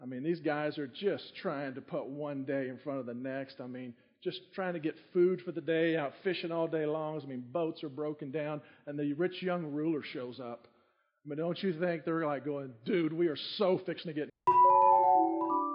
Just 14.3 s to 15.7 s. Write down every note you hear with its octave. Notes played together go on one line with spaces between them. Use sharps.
F#4 B5
C#5
A5
C#5 A5
G5
F#4 F#5
E4
G5
D5 A5
B5
D4 D6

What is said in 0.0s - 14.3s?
I mean, these guys are just trying to put one day in front of the next. I mean, just trying to get food for the day, out fishing all day long. I mean, boats are broken down, and the rich young ruler shows up. I mean, don't you think they're like going, dude, we are so fixing to get